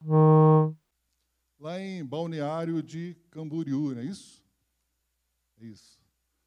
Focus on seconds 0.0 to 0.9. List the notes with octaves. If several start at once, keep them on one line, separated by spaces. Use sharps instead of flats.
D#3